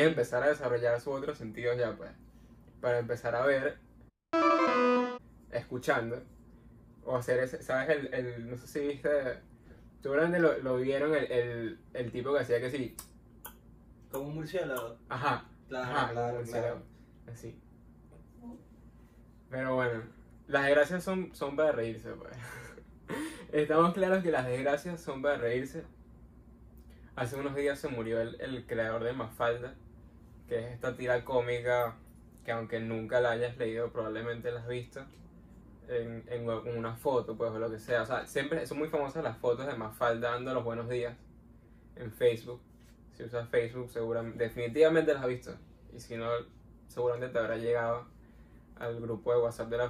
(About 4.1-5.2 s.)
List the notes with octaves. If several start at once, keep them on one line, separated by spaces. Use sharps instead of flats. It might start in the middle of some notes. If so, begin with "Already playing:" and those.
E4
D5
E4
C5
B3